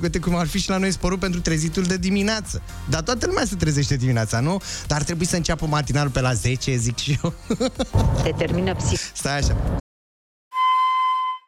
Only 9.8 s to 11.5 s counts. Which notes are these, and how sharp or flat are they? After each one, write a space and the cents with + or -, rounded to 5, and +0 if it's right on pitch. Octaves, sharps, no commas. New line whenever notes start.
C6 -35